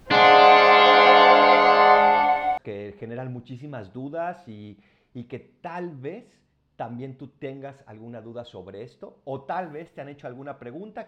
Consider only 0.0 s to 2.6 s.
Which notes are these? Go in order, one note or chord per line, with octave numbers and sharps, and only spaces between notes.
G#3 D4 G#4 C5 F5 F#5 C6